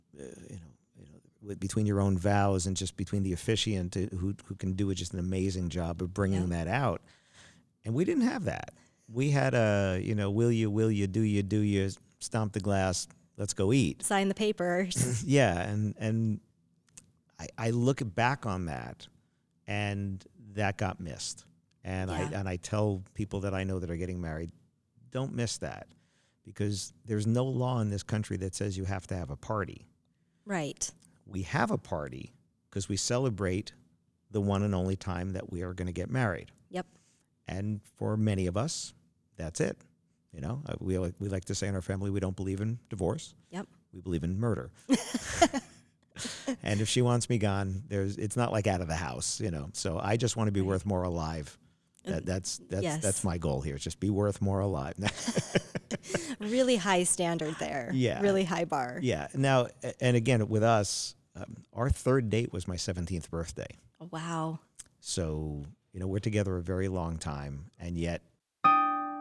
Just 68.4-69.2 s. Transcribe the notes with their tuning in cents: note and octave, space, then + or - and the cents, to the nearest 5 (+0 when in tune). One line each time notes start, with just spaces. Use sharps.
D4 +0 G5 +0 D#6 +0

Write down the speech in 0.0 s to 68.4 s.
uh, you know, you know, with, between your own vows and just between the officiant uh, who who can do just an amazing job of bringing that out. And we didn't have that. We had a, you know, will you, will you, do you, do you, stomp the glass, let's go eat Sign the papers. yeah and and I, I look back on that and that got missed and i and i tell people that i know that are getting married don't miss that because there's no law in this country that says you have to have a party right. we have a party because we celebrate the one and only time that we are going to get married Yep. and for many of us that's it you know Uh, we, like- we like to say in our family we don't believe in divorce Yep. we believe in murder. and if she wants me gone, there's it's not like out of the house, you know. So I just want to be worth more alive. That, that's that's Yes. that's my goal here. Just be worth more alive. Really high standard there. Yeah. Really high bar. yeah. Now, and again with us, um, our third date was my seventeenth birthday. Wow. So, you know, we're together a very long time. And yet,